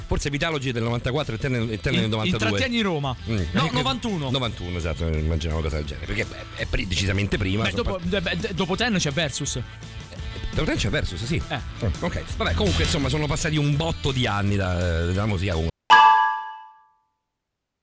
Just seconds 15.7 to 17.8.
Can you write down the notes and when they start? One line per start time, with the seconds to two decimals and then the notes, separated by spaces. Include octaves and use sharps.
15.90 A5 B5 D6 G#6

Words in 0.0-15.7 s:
Forse Vitalogy del 94 e Ten, e Ten del In- 92. Intrattieni Roma. Mm. No, Eh, 91. 91, esatto, immaginavo una cosa del genere. Perché beh, è pri- decisamente prima. Beh, dopo, beh, beh, dopo Ten c'è Versus. Lo c'è Versus, sì. Eh. Mm, Ok, vabbè, comunque insomma sono passati un botto di anni da- dalla musica con